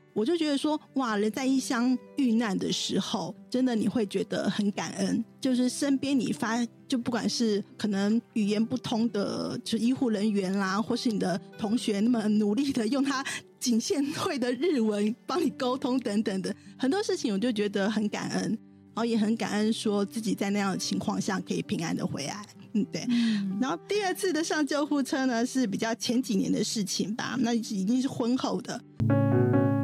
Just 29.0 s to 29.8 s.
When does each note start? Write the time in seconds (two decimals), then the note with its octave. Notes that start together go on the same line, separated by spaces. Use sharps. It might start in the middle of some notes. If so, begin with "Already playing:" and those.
Already playing: A2 C#3
29.10 C#4
29.32 B2
29.53 C#4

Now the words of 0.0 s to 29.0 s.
我就觉得说，哇，人在异乡遇难的时候，真的你会觉得很感恩，就是身边你发，就不管是可能语言不通的，就是医护人员啦，或是你的同学那么努力的用他仅限会的日文帮你沟通等等的很多事情，我就觉得很感恩，然后也很感恩说自己在那样的情况下可以平安的回来。嗯，对。然后第二次的上救护车呢，是比较前几年的事情吧，那已经是婚后的。